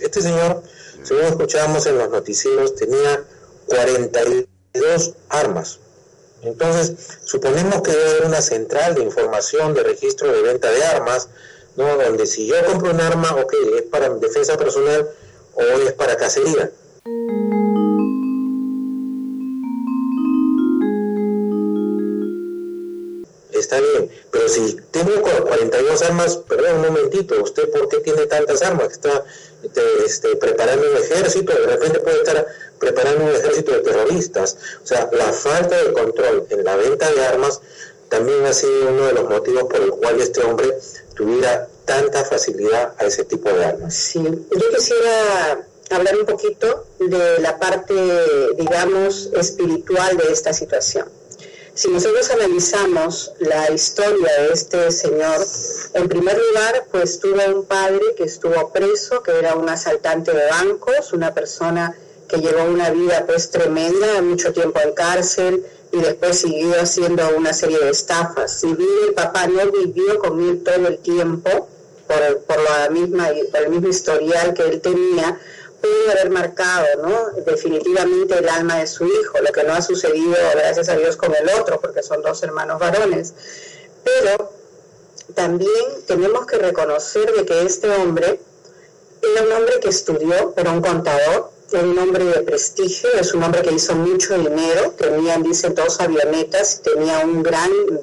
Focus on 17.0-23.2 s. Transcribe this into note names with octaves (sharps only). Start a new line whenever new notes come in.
A#3 A#4
G#3 G#4
G#3 G#4
D#4
C4
C4
C4
C4
A#3
C4
C4
D#4
C4
D#4
F4
G#3 G#4
G#3 G#4
D#4
F4
G#3 G#4
F4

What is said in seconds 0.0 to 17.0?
Este señor, según escuchábamos en los noticieros, tenía 42 armas. Entonces, suponemos que debe haber una central de información de registro de venta de armas, ¿no? donde si yo compro un arma, ok, es para defensa personal o es para cacería